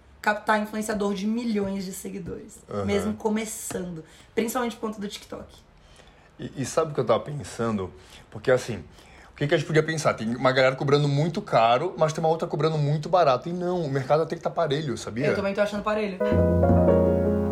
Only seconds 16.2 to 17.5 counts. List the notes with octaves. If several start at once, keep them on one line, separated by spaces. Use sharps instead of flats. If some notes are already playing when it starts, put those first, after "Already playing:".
Already playing: G#3 B4 D#5
F2
B4 D#5
F2
C#5 F5
F2
D#5
G#3 A#4 C#5
G#3
G#3